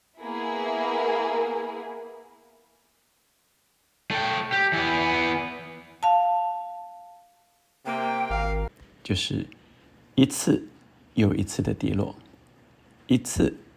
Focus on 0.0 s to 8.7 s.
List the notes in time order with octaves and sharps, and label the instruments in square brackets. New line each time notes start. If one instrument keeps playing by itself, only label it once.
[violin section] A#3 B3 E4 G#4
[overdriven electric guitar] A3 G5
G4
E3 B3
[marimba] F5 A5
[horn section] C3 A#3 [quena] G5
[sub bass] G#1 [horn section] A#4 F5